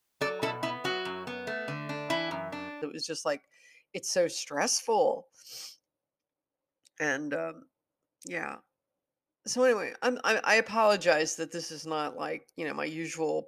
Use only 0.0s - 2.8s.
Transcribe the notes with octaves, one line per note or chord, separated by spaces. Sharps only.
F#3 A4 D5
B2 E4 A4
B3 E4
F#3 F#4
F#2
B3
A3
D3
D4
E3 E4
F#2
D4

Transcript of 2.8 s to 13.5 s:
it was just like, it's so stressful. And um, yeah. So anyway, I'm, I, I apologize that this is not like you know my usual